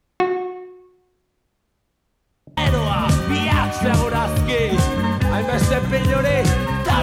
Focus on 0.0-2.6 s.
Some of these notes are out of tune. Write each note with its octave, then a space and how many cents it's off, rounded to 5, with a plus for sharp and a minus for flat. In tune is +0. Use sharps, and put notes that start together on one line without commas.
F#4 -25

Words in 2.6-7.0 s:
eroa biak segurazki Hainbeste pilori eta